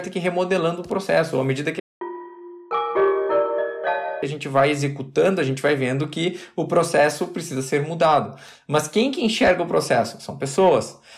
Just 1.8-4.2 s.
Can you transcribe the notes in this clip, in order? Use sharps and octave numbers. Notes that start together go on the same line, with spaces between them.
F4
A#4 G#5 D6
F4 G4 G#4 C#5 D#5
E4 A#4 D5
D#5
C#5 D#5 F5 A5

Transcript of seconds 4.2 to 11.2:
a gente vai executando, a gente vai vendo que o processo precisa ser mudado. Mas quem que enxerga o processo? São pessoas.